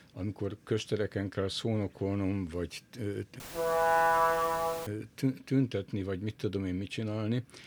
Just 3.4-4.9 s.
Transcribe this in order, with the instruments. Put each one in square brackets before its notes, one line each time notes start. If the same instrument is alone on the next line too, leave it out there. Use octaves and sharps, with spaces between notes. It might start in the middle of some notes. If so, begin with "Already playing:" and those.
[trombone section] E3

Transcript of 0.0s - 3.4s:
amikor köztereken kell szónokolnom, vagy